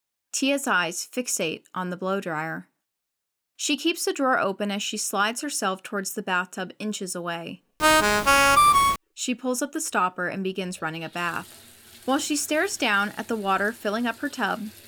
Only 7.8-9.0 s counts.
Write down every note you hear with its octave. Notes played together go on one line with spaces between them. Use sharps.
D#4
G#3
C#4
D6
C#6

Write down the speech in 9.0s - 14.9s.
She pulls up the stopper and begins running a bath. While she stares down at the water filling up her tub,